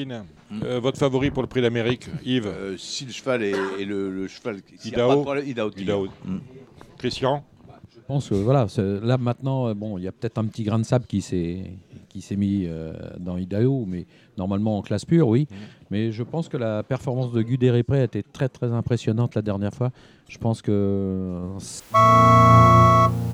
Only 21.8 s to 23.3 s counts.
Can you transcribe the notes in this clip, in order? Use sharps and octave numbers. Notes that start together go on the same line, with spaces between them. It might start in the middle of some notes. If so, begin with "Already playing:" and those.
F2 A#2 E5 C#6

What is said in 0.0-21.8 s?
Kevin. Euh, votre favori pour le prix d'Amérique, Yves Euh, si le cheval est, est le, le cheval. a Idaho. Idaho. Mm. Christian pense que voilà, là maintenant, euh, bon, il y a peut-être un petit grain de sable qui s'est qui s'est mis euh, dans Idaho, mais normalement en classe pure, oui. Mais je pense que la performance de Guy Deripré a été très très impressionnante la dernière fois. Je pense que euh,